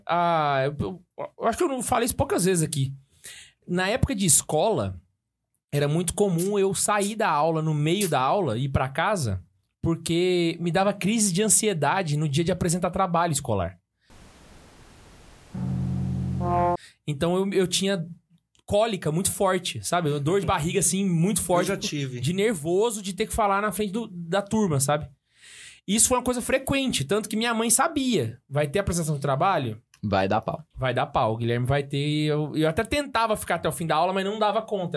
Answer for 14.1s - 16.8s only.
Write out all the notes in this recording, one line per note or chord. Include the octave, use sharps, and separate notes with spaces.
F1 C3 F#3
F3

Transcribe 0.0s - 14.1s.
Ah, eu, eu- eu acho que eu não falei isso poucas vezes aqui. Na época de escola, era muito comum eu sair da aula, no meio da aula, e ir pra casa, porque me dava crise de ansiedade no dia de apresentar trabalho escolar.